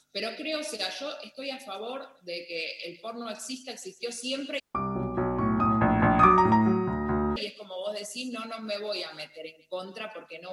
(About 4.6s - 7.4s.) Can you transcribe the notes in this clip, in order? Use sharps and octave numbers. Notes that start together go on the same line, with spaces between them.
C2 D6
B1
B1
A2 C#6
A2 D#6
A#1
A#1
D#6
F#3 D6
A#5
A2
A#5
F#3
D2
D2